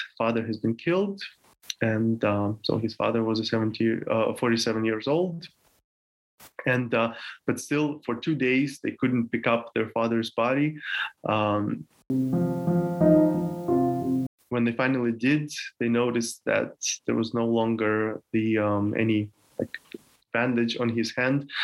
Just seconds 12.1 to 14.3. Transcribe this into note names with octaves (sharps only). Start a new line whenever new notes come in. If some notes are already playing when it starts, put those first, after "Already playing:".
Already playing: C3
F3
F3
F3 D#4
F3
C3 F4
C3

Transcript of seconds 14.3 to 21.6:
when they finally did they noticed that there was no longer the um, any like bandage on his hand.